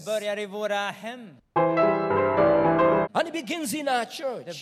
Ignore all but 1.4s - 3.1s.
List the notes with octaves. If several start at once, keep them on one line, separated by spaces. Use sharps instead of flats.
E3 C5
E5
G3
G2
C5
A1 D5
E3
C5
G3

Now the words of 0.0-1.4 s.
börjar i våra hem.